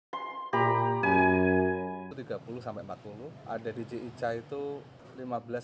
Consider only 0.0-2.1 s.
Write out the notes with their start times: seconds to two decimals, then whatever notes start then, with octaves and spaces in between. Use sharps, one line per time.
0.13 C6
0.53 A#2 G4 A#5 B5
1.03 F#2 G#5